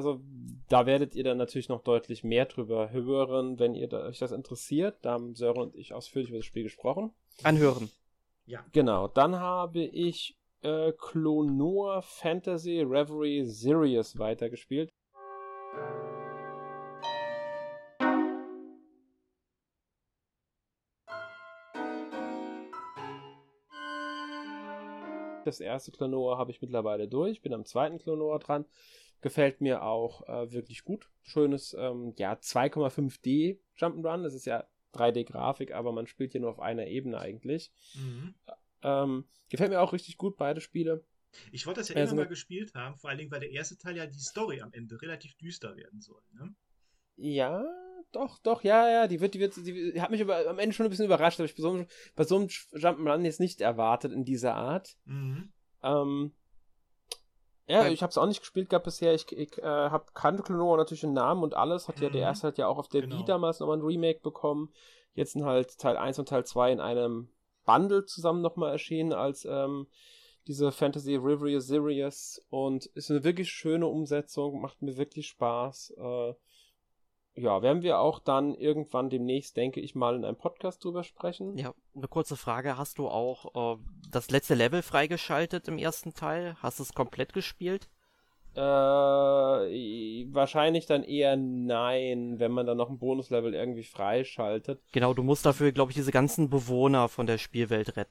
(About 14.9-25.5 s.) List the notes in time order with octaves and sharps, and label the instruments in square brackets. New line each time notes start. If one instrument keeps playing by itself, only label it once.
[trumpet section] G4 C#5
[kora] B2 D3 A#3
[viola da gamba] D5 [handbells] F5 A#5
[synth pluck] C4 D#4 F#4
[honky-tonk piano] E5 C6 F6
B3 D4 D#4 A4 F#5
A#3 C4 D#4 F#4
B5 E6
C#2 G#4 A5 B5 F7
[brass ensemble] D4 [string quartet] C6 F#6 G6
[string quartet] G#3
[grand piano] D#4 F4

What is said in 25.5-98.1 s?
Das erste Clonoa habe ich mittlerweile durch, bin am zweiten Clonoa dran. Gefällt mir auch äh, wirklich gut. Schönes, ähm, ja, 2,5D Jump'n'Run. Das ist ja 3D-Grafik, aber man spielt hier nur auf einer Ebene eigentlich. Mhm. Ähm, gefällt mir auch richtig gut, beide Spiele. Ich wollte das ja also, immer mal gespielt haben, vor allen Dingen, weil der erste Teil ja die Story am Ende relativ düster werden soll. Ne? Ja, doch, doch, ja, ja, die wird, die wird, die hat mich über, am Ende schon ein bisschen überrascht, habe ich bei so, einem, bei so einem Jump'n'Run jetzt nicht erwartet in dieser Art. Mhm. Ähm, ja, ich habe es auch nicht gespielt gehabt bisher. Ich, ich äh, hab kannte Klonoa natürlich den Namen und alles. Hat mhm. ja der mhm. erste hat ja auch auf der genau. Wii damals nochmal ein Remake bekommen. Jetzt sind halt Teil 1 und Teil 2 in einem Bundle zusammen nochmal erschienen als ähm, diese Fantasy River Sirius und ist eine wirklich schöne Umsetzung, macht mir wirklich Spaß. Äh, ja, werden wir auch dann irgendwann demnächst, denke ich mal, in einem Podcast drüber sprechen. Ja, eine kurze Frage. Hast du auch äh, das letzte Level freigeschaltet im ersten Teil? Hast du es komplett gespielt? Äh, wahrscheinlich dann eher nein, wenn man dann noch ein Bonuslevel irgendwie freischaltet. Genau, du musst dafür, glaube ich, diese ganzen Bewohner von der Spielwelt retten.